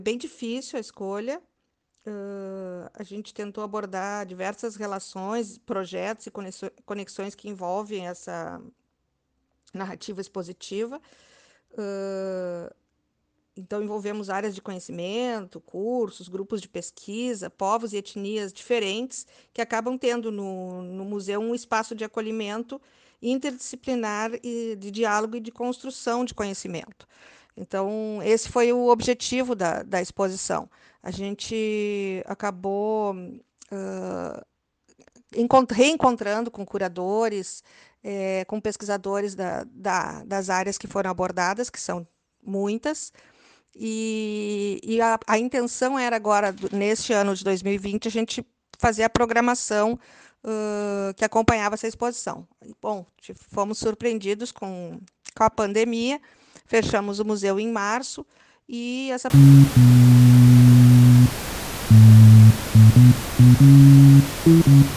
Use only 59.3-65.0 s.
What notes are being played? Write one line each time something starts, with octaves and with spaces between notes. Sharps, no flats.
C#3
B2
A2
A2
B2
B2
C#3
E3
C#3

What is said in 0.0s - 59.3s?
bem difícil a escolha. Uh, a gente tentou abordar diversas relações, projetos e conexões que envolvem essa narrativa expositiva. Então, envolvemos áreas de conhecimento, cursos, grupos de pesquisa, povos e etnias diferentes, que acabam tendo no, no museu um espaço de acolhimento interdisciplinar e de diálogo e de construção de conhecimento. Então, esse foi o objetivo da, da exposição. A gente acabou uh, reencontrando com curadores, é, com pesquisadores da, da, das áreas que foram abordadas, que são muitas. E, e a, a, intenção era agora, neste ano de 2020, a gente fazer a programação uh, que acompanhava essa exposição. Bom, fomos surpreendidos com, com a pandemia, fechamos o museu em março e essa